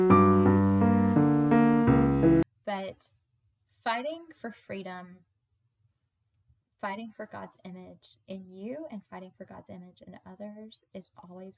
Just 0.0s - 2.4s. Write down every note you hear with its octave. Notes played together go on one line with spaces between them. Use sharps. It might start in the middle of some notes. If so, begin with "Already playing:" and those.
Already playing: F#3
G2 D6
G2
A#3
D3
A#3
C#2
E3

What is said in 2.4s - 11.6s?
But fighting for freedom fighting for God's image in you and fighting for God's image in others is always